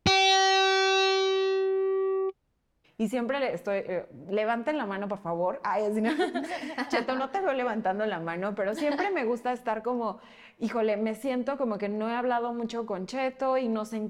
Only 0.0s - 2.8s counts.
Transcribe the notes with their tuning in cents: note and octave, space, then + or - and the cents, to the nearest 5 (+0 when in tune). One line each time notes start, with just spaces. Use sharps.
G4 -35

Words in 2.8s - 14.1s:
Y siempre le estoy, eh, levanten la mano, por favor. Ay, así no. Cheto, no te veo levantando la mano, pero siempre me gusta estar como, híjole, me siento como que no he hablado mucho con Cheto y no sé en